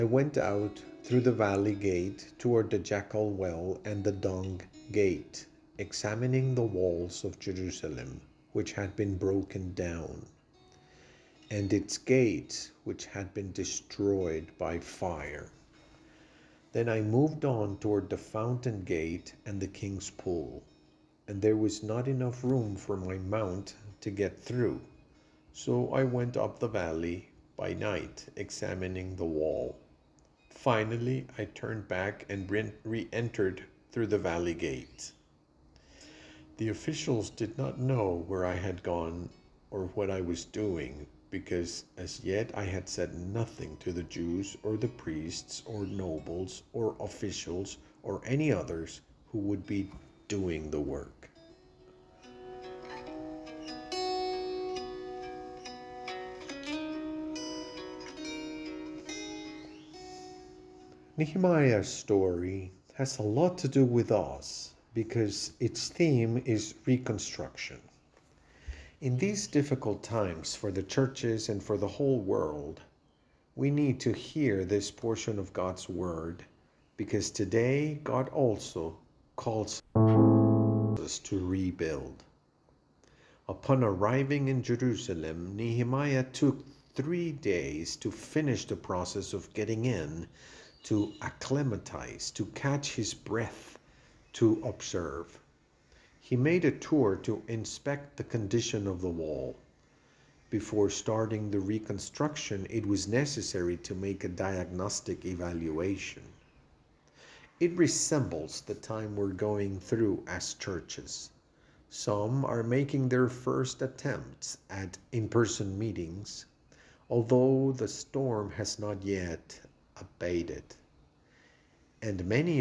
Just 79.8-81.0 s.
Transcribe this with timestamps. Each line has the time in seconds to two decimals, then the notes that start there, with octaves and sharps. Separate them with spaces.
79.95 A2
80.14 G#3 C4 E4 G#4